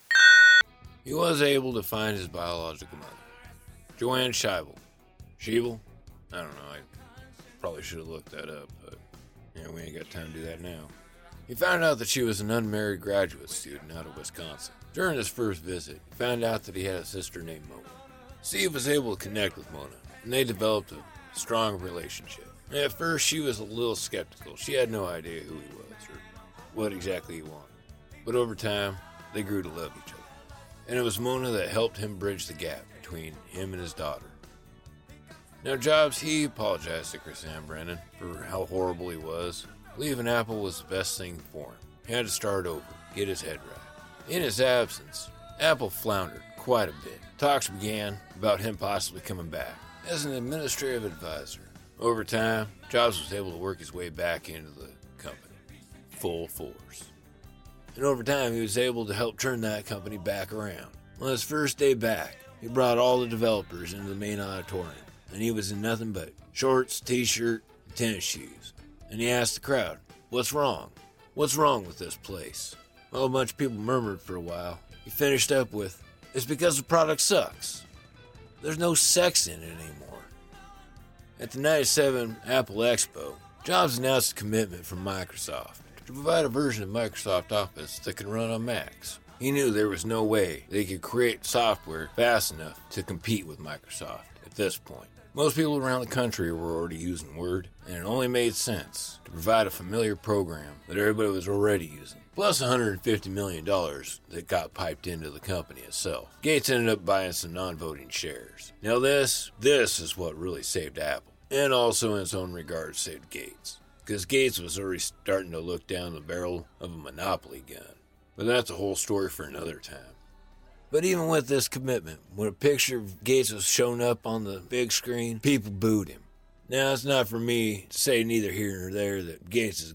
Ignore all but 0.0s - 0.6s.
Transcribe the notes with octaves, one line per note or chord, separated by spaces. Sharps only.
F#6 G6 A#6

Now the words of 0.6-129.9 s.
He was able to find his biological mother, Joanne Scheibel. Scheibel? I don't know. I probably should have looked that up, but yeah, we ain't got time to do that now. He found out that she was an unmarried graduate student out of Wisconsin. During his first visit, he found out that he had a sister named Mona. Steve was able to connect with Mona, and they developed a strong relationship. At first, she was a little skeptical. She had no idea who he was or what exactly he wanted. But over time, they grew to love each other. And it was Mona that helped him bridge the gap between him and his daughter. Now, Jobs, he apologized to Chrisann Brennan for how horrible he was. Leaving Apple was the best thing for him. He had to start over, get his head right. In his absence, Apple floundered quite a bit. Talks began about him possibly coming back as an administrative advisor. Over time, Jobs was able to work his way back into the company, full force. And over time, he was able to help turn that company back around. On his first day back, he brought all the developers into the main auditorium, and he was in nothing but shorts, t shirt, and tennis shoes. And he asked the crowd, What's wrong? What's wrong with this place? Well, a bunch of people murmured for a while. He finished up with, It's because the product sucks. There's no sex in it anymore. At the 97 Apple Expo, Jobs announced a commitment from Microsoft to provide a version of Microsoft Office that can run on Macs. He knew there was no way they could create software fast enough to compete with Microsoft at this point. Most people around the country were already using Word, and it only made sense to provide a familiar program that everybody was already using. Plus $150 million that got piped into the company itself. Gates ended up buying some non voting shares. Now, this, this is what really saved Apple, and also in its own regard saved Gates. Because Gates was already starting to look down the barrel of a monopoly gun. But that's a whole story for another time. But even with this commitment, when a picture of Gates was shown up on the big screen, people booed him. Now, it's not for me to say neither here nor there that Gates is a